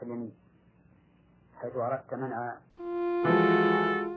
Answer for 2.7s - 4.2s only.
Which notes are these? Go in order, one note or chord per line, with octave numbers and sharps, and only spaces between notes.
F4
E3 F3 G#3 F#4 A4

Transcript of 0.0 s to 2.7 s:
اليمين حيث أردت منع